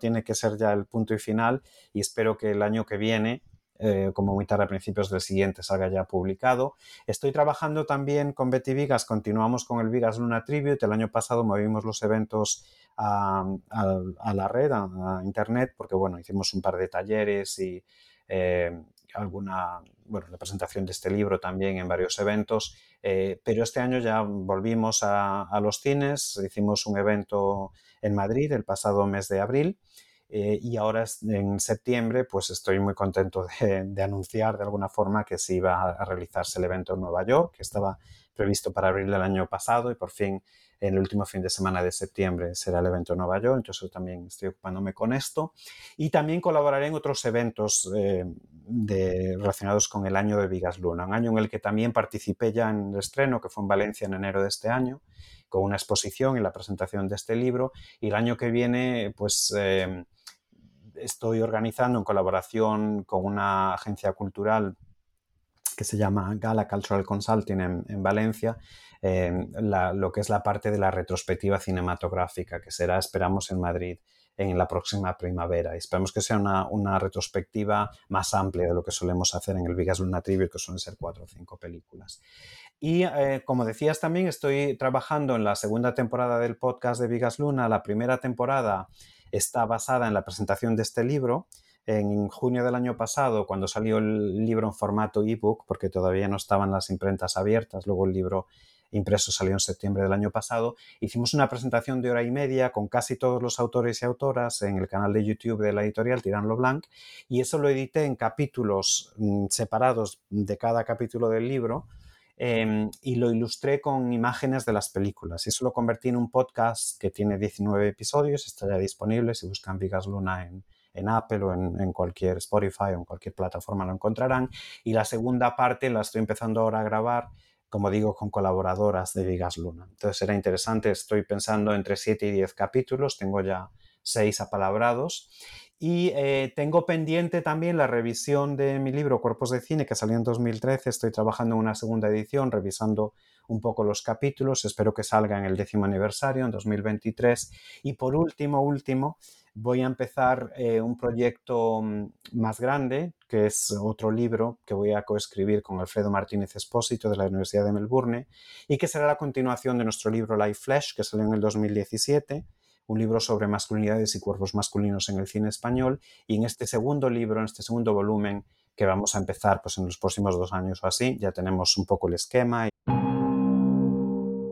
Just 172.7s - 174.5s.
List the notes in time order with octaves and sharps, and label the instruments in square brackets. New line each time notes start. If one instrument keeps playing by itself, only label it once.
[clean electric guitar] C2 C3 G#5 [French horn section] G3 A#4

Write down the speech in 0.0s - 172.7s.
tiene que ser ya el punto y final y espero que el año que viene, eh, como muy tarde a principios del siguiente, salga ya publicado. Estoy trabajando también con Betty Vigas, continuamos con el Vigas Luna Tribute. El año pasado movimos los eventos a, la red, a, internet, porque bueno, hicimos un par de talleres y eh, alguna bueno, la presentación de este libro también en varios eventos, eh, pero este año ya volvimos a, los cines, hicimos un evento en Madrid el pasado mes de abril eh, y ahora en septiembre pues estoy muy contento de, anunciar de alguna forma que se iba a realizarse el evento en Nueva York, que estaba previsto para abril del año pasado y por fin en el último fin de semana de septiembre será el evento en Nueva York, entonces yo también estoy ocupándome con esto. Y también colaboraré en otros eventos eh, relacionados con el año de Vigas Luna, un año en el que también participé ya en el estreno, que fue en Valencia en enero de este año, con una exposición y la presentación de este libro. Y el año que viene, pues... Eh, estoy organizando en colaboración con una agencia cultural que se llama Gala Cultural Consulting en, Valencia, lo que es la parte de la retrospectiva cinematográfica, que será, esperamos, en Madrid en la próxima primavera. Y esperamos que sea una, retrospectiva más amplia de lo que solemos hacer en el Vigas Luna Tribute, que suelen ser cuatro o cinco películas. Y eh, como decías también, estoy trabajando en la segunda temporada del podcast de Vigas Luna. La primera temporada está basada en la presentación de este libro en junio del año pasado, cuando salió el libro en formato ebook, porque todavía no estaban las imprentas abiertas, luego el libro impreso salió en septiembre del año pasado, hicimos una presentación de hora y media con casi todos los autores y autoras en el canal de YouTube de la editorial Tirán Blanc y eso lo edité en capítulos mm, separados de cada capítulo del libro em, y lo ilustré con imágenes de las películas. Y eso lo convertí en un podcast que tiene 19 episodios, está ya disponible si buscan Vigas Luna en, en Apple o en, cualquier Spotify o en cualquier plataforma lo encontrarán. Y la segunda parte la estoy empezando ahora a grabar como digo, con colaboradoras de Vigas Luna. Entonces será interesante, estoy pensando entre 7 y 10 capítulos, tengo ya 6 apalabrados. Y eh, tengo pendiente también la revisión de mi libro Cuerpos de Cine, que salió en 2013. Estoy trabajando en una segunda edición, revisando un poco los capítulos. Espero que salga en el décimo aniversario, en 2023. Y por último, último, voy a empezar eh, un proyecto mm, más grande, que es otro libro que voy a coescribir con Alfredo Martínez Espósito de la Universidad de Melbourne y que será la continuación de nuestro libro Life Flesh, que salió en el 2017 un libro sobre masculinidades y cuerpos masculinos en el cine español y en este segundo libro, en este segundo volumen que vamos a empezar pues en los próximos dos años o así, ya tenemos un poco el esquema